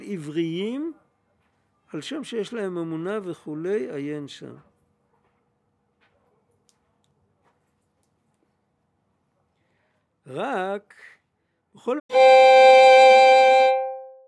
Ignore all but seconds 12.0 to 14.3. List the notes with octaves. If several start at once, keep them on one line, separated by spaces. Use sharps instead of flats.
C5 G5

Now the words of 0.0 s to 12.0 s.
עבריים, על שם שיש להם אמונה וכולי, עיין שם. רק, בכל